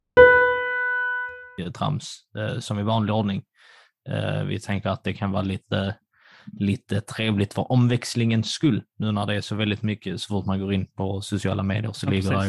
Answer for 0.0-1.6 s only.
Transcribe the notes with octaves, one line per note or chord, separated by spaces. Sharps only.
B4